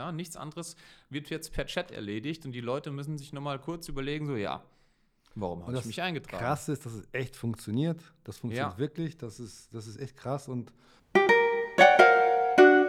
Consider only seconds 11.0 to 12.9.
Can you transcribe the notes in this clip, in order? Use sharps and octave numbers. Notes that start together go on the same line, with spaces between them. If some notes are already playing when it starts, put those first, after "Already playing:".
G4
A#4
C#5 D5 F#5 G5
A#4 C5 F5 F#5
D4 F#4 F#5